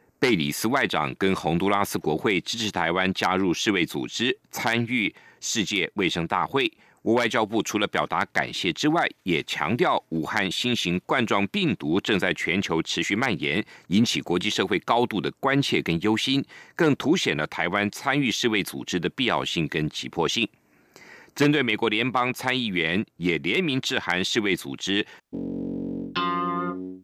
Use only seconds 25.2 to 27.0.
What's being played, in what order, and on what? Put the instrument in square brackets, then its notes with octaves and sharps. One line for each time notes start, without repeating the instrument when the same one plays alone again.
[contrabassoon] F#1
[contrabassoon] F#2 [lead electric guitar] F3